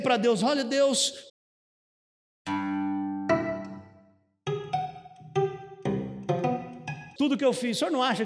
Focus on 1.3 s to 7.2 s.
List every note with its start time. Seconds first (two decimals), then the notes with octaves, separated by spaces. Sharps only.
2.46 G2
3.30 E4
4.47 G#4
4.73 F#5
5.36 G4
5.86 C2
6.29 F3
6.44 B3
6.88 G#5